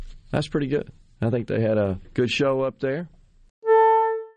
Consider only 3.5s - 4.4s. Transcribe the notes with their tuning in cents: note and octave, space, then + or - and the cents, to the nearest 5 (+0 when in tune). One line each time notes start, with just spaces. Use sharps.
A4 +20